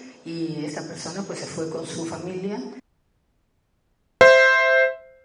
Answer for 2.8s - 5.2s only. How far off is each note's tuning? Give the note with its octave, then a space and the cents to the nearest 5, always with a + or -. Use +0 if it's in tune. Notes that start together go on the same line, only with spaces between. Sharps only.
C5 +0 E5 +0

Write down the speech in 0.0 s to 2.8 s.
y esta persona pues se fue con su familia